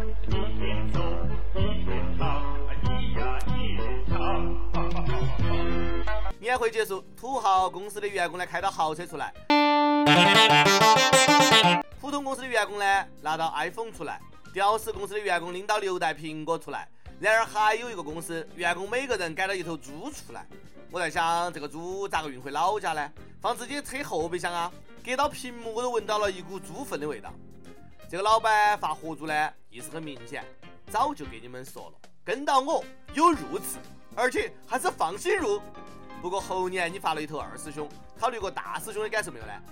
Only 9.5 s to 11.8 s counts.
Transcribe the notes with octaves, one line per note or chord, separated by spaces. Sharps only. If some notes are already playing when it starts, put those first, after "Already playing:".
Already playing: D4
D3
F3
G3
A3
D3
G3
A3
C4
C4
D4
C4
A3
F3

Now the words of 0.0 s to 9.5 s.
一边走一边唱啊，咿呀咿唱。年会结束，土豪公司的员工呢开到豪车出来，